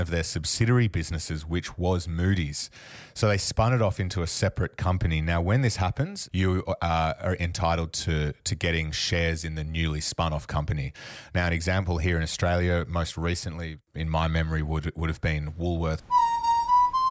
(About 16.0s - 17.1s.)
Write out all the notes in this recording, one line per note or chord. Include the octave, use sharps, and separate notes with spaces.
B5
A#5
A#5
B5
C6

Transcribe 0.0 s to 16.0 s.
of their subsidiary businesses, which was Moody's. So they spun it off into a separate company. Now, when this happens, you uh, are entitled to to getting shares in the newly spun off company. Now, an example here in Australia, most recently in my memory, would would have been Woolworths